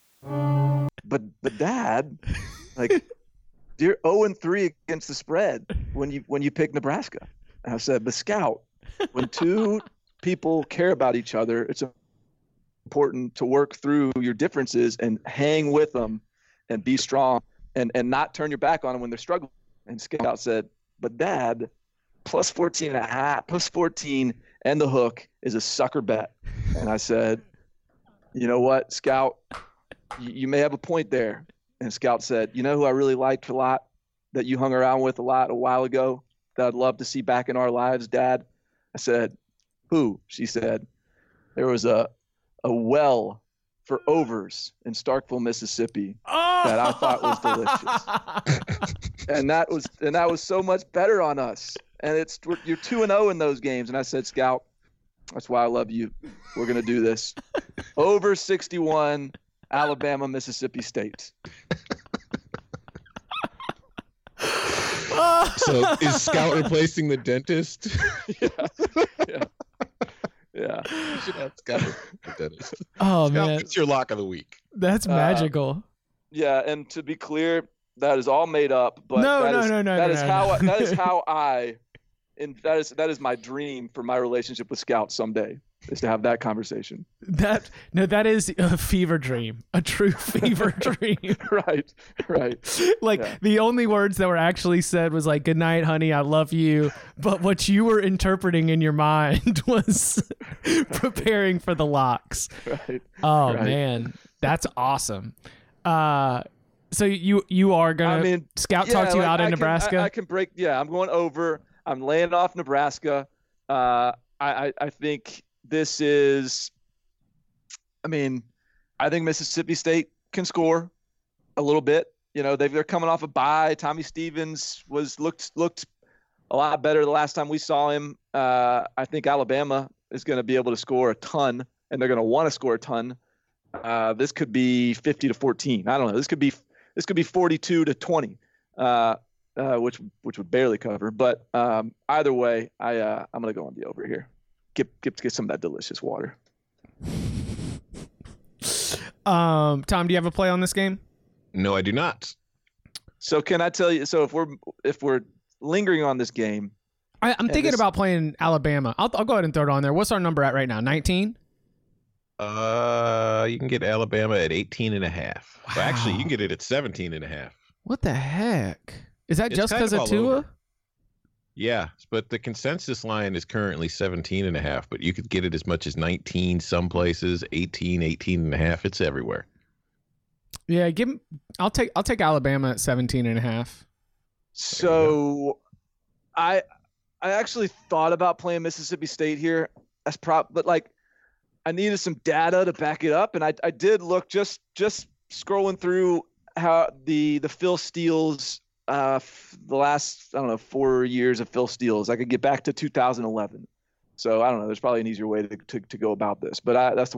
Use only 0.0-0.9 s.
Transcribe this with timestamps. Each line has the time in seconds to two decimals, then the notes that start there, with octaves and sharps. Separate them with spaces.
0.23 C#3 D4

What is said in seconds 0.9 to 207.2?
but but Dad, like you're 0 and 3 against the spread when you when you pick Nebraska. And I said, but Scout, when two people care about each other, it's important to work through your differences and hang with them and be strong and and not turn your back on them when they're struggling. And Scout said, but Dad, plus 14 and a half, plus 14 and the hook is a sucker bet. And I said, you know what, Scout, you, you may have a point there. And Scout said, you know who I really liked a lot that you hung around with a lot a while ago that I'd love to see back in our lives, Dad? I said, who? She said, there was a, a well for overs in Starkville, Mississippi oh. that I thought was delicious. and that was and that was so much better on us. And it's you're two and zero in those games. And I said, Scout, that's why I love you. We're gonna do this. Over sixty one, Alabama, Mississippi State. So is Scout replacing the dentist? Yeah. Yeah. You should have Scout the dentist. Oh Scout, man, what's your lock of the week? that's Uh, magical. Yeah, and to be clear, that is all made up. But No, that no, is- no, no, that no, is no, how no. I, that is how I, and that is that is my dream for my relationship with Scout someday is to have that conversation. That no, that is a fever dream, a true fever dream. right, right. like Yeah. the only words that were actually said was like "Good night, honey, I love you," but what you were interpreting in your mind was preparing for the locks. Right. Oh Right. man, that's awesome. Uh, so you you are gonna I mean, scout Yeah, talk to you like, out in can- Nebraska? I, I can break. Yeah, I'm going over. I'm laying off Nebraska. Uh, I, I I think this is. I mean, I think Mississippi State can score a little bit. You know, they they're coming off a bye. Tommy Stevens was looked looked a lot better the last time we saw him. Uh, I think Alabama is going to be able to score a ton, and they're going to want to score a ton. Uh, this could be 50 to 14. I don't know. This could be this could be 42 to 20, uh, uh, which which would barely cover. But um, either way, I uh, I'm going to go on the over here. Get get get some of that delicious water. um, Tom, do you have a play on this game? No, I do not. So can I tell you? So if we're if we're lingering on this game, I, I'm thinking this- about playing Alabama. I'll, I'll go ahead and throw it on there. What's our number at right now? 19. Uh, you can get Alabama at 18 and a half. Well, actually, you can get it at 17 and a half. What the heck? Is that It's just because of of Tua? over. Yeah, but the consensus line is currently 17 and a half, but you could get it as much as 19 some places, 18, 18 and a half. It's everywhere. Yeah, give. 'em- I'll take. I'll take Alabama at 17 and a half. So I I actually thought about playing Mississippi State here. as prop but like I needed some data to back it up and I I did look just just scrolling through how the the Phil Steele's uh f- the last I don't know 4 years of Phil Steele's. I could get back to 2011. So I don't know. There's probably an easier way to, to, to go about this, but I, that's the